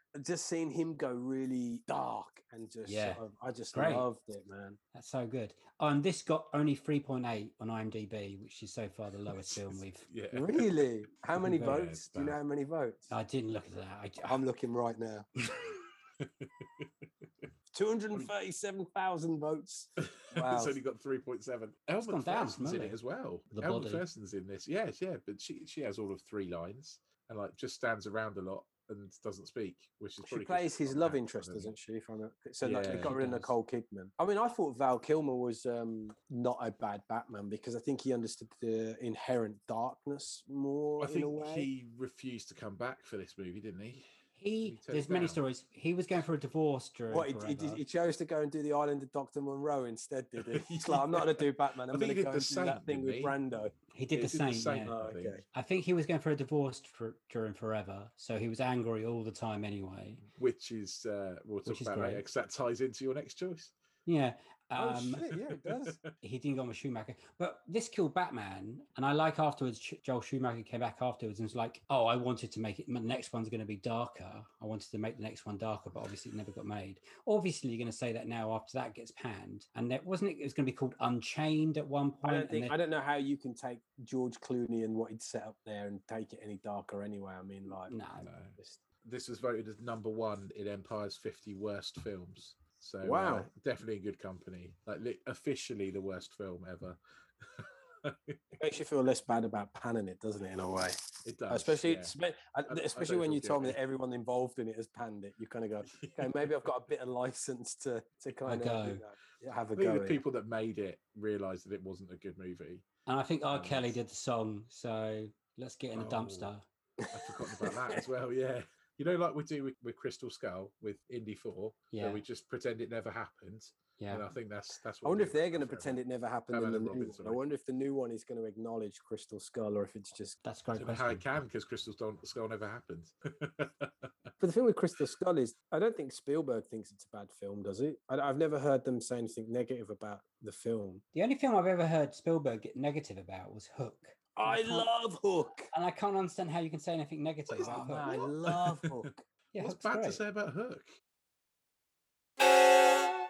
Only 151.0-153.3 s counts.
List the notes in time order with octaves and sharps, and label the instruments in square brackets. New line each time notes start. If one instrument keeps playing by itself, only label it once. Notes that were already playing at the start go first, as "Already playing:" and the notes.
[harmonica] C#4 G#4 [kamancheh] F#4 A5 [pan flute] C5 [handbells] G#5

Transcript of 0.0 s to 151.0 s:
just seeing him go really dark and just Yeah. sort of, I just Great. loved it, man. That's so good. Um, this got only 3.8 on IMDb, which is so far the lowest film we've. Yeah, Really? How many Yeah, votes? it's Do you know how many votes? I didn't look at that. I, I'm looking right now. 237,000 votes. Wow. it's only got 3.7. Elma gone down Thurston's in it as well. The Elma. Thurston's in this. Yes, yeah, but she she has all of three lines and like just stands around a lot and doesn't speak, which is She plays his love interest, accent, doesn't she? If I'm not, so like they got rid of does. Nicole Kidman. I mean, I thought Val Kilmer was um, not a bad Batman because I think he understood the inherent darkness more I in a think way. he refused to come back for this movie, didn't he? He, there's it many stories. He was going for a divorce during. What he, he, he chose to go and do the Island of Doctor Moreau instead, did he? He's like, I'm not going to do Batman. I'm going to go the and do that thing with? Brando. he did Yeah, the did same. yeah. Oh, I think. okay. I think he was going for a divorce for, during Forever, so he was angry all the time anyway. Which is uh, we'll talk Which about great. later because that ties into your next choice. Yeah. Oh, Um, shit, yeah, it does. he didn't go on with Schumacher, but this killed Batman. And I like afterwards, Joel Schumacher came back afterwards and was like, "Oh, I wanted to make it. My next one's going to be darker. I wanted to make the next one darker, but obviously it never got made. Obviously, you're going to say that now after that gets panned, and that wasn't it. It was going to be called Unchained at one point. I don't think then- I don't know how you can take George Clooney and what he'd set up there and take it any darker anyway. I mean, like, no, No. This was voted as number one in Empire's 50 worst films. So Wow. uh, definitely in good company. Like li- officially the worst film ever. it makes you feel less bad about panning it, doesn't it? In a way, It does, especially yeah. spe- I- uh, I especially don't when you told me that everyone involved in it has panned it. You kind of go, okay, maybe I've got a bit of license to to kind of go. you know, have a think go. the people that made it realized that it wasn't a good movie. and I think R. Um, Kelly did the song. So let's get in a Oh, dumpster. I forgot about that as well. Yeah. You know, like we do with, with Crystal Skull with Indy 4, Yeah. where we just pretend it never happened. Yeah. And I think that's that's I what wonder if they're going to pretend it never happened in the and new one. I wonder if the new one is going to acknowledge Crystal Skull or if it's just. That's a I great don't know how it can because Crystal Skull, Skull never happened. But the thing with Crystal Skull is, I don't think Spielberg thinks it's a bad film, does he? I, I've never heard them say anything negative about the film. The only film I've ever heard Spielberg get negative about was Hook. I can't- love Hook. And I can't understand how you can say anything negative about Hook. I love Hook. Yeah, What's Hook's bad to say about Hook?